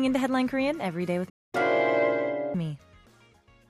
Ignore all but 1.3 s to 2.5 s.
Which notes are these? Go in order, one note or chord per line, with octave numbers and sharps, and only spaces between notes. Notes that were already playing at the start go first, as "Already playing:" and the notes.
A#2 C#3 D4 E4 F#4 C5 D5 F5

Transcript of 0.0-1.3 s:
into Headline Korean every day with